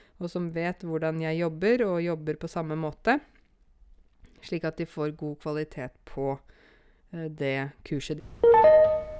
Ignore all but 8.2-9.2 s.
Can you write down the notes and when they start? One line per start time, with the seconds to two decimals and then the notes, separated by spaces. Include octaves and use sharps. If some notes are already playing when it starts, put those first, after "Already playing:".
8.44 A#4
8.54 A5
8.64 D#5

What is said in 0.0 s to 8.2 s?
og som vet hvordan jeg jobber, og jobber på samme måte, slik at de får god kvalitet på uh, det kurset